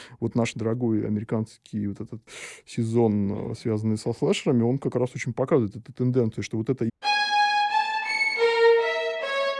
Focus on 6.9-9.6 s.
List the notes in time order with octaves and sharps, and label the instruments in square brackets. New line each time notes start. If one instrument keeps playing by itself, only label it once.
[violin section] G#5
A5
C#7
A#4
E5
C#5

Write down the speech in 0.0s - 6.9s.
вот наш дорогой американский вот этот сезон, э, связанный со слэшерами, он как раз очень показывает эту тенденцию, что вот эта